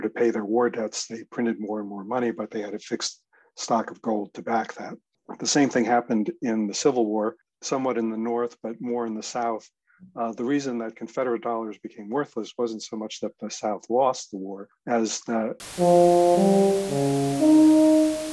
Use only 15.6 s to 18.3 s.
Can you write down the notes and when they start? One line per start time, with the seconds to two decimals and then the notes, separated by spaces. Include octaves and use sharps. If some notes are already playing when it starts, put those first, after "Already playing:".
15.79 F3
16.37 G3
16.89 C#3
17.41 D#4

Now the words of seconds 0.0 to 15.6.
to pay their war debts, they printed more and more money, but they had a fixed stock of gold to back that. The same thing happened in the Civil War, somewhat in the North, but more in the South. Uh, the reason that Confederate dollars became worthless wasn't so much that the South lost the war as that